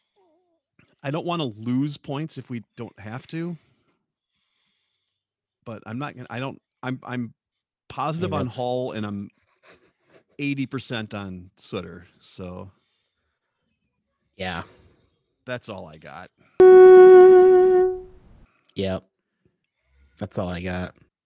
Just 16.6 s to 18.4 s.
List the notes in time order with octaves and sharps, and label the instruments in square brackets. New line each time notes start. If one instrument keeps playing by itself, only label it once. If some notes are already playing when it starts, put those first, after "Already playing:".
Already playing: [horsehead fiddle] F#4